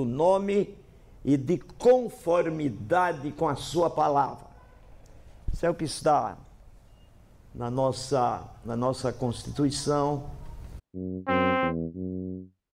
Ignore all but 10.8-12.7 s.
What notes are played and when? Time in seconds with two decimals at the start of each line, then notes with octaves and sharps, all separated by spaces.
10.94 F#2
11.28 F#2 C4
11.62 E2
11.95 F#2